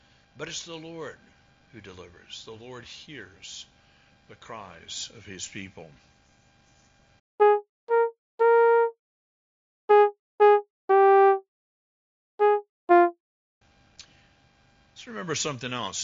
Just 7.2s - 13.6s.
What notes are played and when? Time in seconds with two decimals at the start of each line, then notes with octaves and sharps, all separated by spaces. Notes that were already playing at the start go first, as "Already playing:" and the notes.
7.40 G#4
7.90 A#4
8.40 A#4
9.89 G#4
10.40 G#4
10.89 G4
12.40 G#4
12.90 F4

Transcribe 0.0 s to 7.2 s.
But it's the Lord who delivers. The Lord hears the cries of his people.